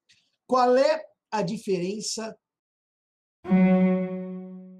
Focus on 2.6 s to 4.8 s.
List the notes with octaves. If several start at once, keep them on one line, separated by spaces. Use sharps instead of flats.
F#3